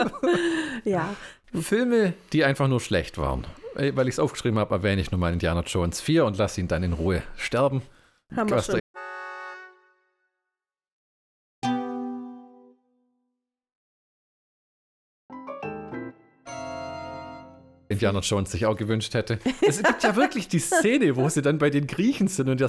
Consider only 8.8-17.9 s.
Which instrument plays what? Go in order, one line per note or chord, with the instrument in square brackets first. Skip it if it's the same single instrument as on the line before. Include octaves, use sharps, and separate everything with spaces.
[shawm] F#4 [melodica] G#4 C#5 A5
[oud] B3 G4
[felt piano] C4 B5
C#5 D5 C#6 D6
D#2 G#3 A4 G5 E7
A#2 C4 E4 A#4 G6 B6
[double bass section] F1 D3 C4 [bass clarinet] D#4 [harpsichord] C#5 E5 [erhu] F5